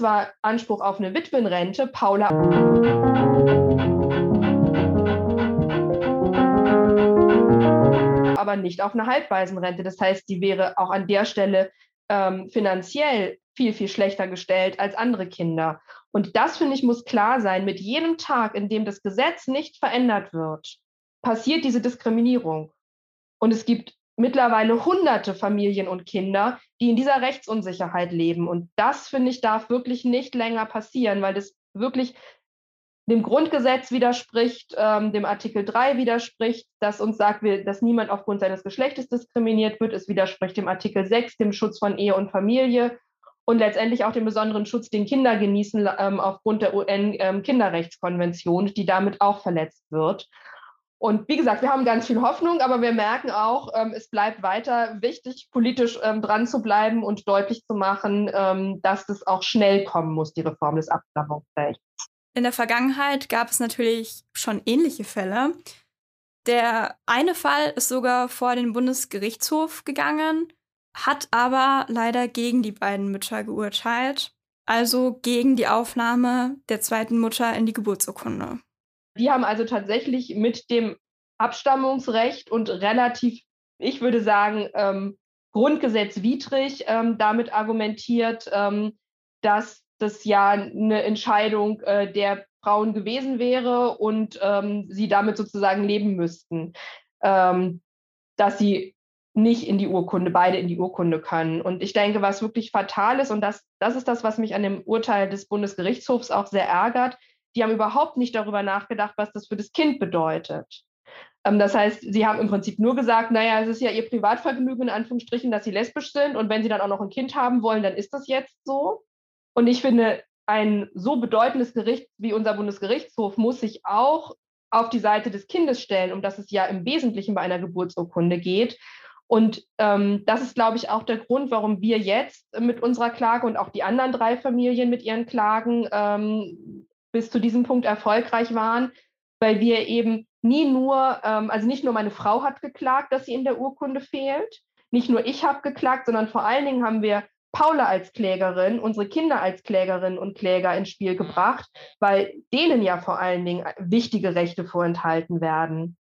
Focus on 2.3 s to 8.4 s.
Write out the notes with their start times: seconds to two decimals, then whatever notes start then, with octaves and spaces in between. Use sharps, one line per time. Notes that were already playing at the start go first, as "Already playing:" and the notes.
Already playing: D#3
2.39 F3
2.56 A#3
2.72 A#3
2.87 A#2
3.03 C4
3.19 C#3
3.35 C#3
3.51 F#2
3.67 C3
3.83 F3
3.98 C#3
4.14 F3
4.31 G#2
4.46 C#4
4.62 D#3
4.78 F#2
4.94 G#3
5.10 G#3
5.26 A#3
5.41 A#3
5.58 D#3
5.73 F4
5.90 C5
6.05 C4
6.21 F#3
6.37 C4
6.53 G#3
6.69 G#3
6.85 G#3
7.01 G#3
7.16 F4
7.33 A#3
7.49 A#2
7.65 D#4
7.81 C#3
7.97 C#3
8.12 C#4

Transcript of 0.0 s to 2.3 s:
zwar Anspruch auf eine Witwenrente, Paula